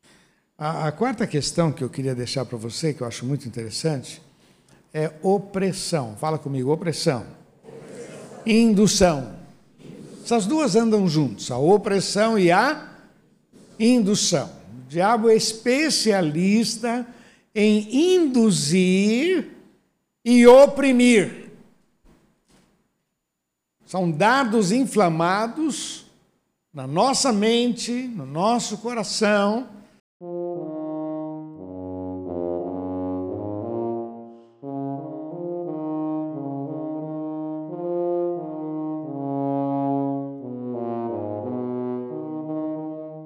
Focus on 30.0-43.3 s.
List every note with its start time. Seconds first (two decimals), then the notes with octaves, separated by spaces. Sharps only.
30.21 F3
30.56 D#3
31.57 F#2
32.25 F2
32.60 F#2
33.28 G#2
33.62 A#2
34.63 C#3
34.98 D#3
35.31 F3
35.66 D#3
36.33 C#3
36.66 D#3
37.01 D#3
37.69 F3
38.37 D#3
39.05 C#3
40.41 B2
40.74 A#2
41.09 G#2
41.43 B2
42.11 D#3
42.45 D#3
42.78 D#3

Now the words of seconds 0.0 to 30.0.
A, a quarta questão que eu queria deixar para você, que eu acho muito interessante, é opressão. Fala comigo, opressão. opressão. Indução. Essas duas andam juntos, a opressão e a indução. O diabo é especialista em induzir e oprimir. São dardos inflamados na nossa mente, no nosso coração,